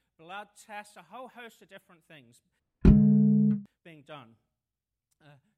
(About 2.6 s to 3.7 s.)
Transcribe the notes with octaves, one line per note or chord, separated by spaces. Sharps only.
D3 G#3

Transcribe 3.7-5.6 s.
being done. Uh,